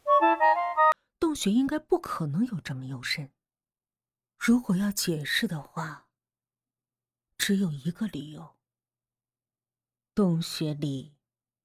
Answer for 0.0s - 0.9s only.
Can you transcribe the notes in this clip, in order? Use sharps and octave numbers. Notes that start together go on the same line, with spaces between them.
D5 C#6
E4 A5
D#5 G#5 A#5
F5 C6
D#5 A#5 D#6